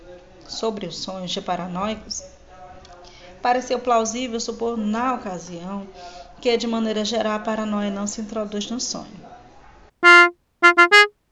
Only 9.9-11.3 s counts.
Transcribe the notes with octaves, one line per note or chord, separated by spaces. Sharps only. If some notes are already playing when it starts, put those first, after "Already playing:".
F4
F4
F4
G#4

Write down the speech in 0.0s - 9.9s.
sobre os sonhos de paranoicos, pareceu plausível supor na ocasião que, de maneira geral, a paranoia não se introduz no sonho.